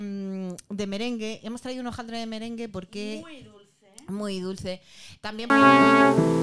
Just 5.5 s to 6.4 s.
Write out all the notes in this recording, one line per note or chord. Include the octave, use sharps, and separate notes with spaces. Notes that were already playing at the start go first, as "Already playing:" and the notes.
Already playing: A3 C#4
C3
A3
C3
E3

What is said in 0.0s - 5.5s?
mm, de merengue. Hemos traído un hojaldre de merengue porque... Muy dulce. También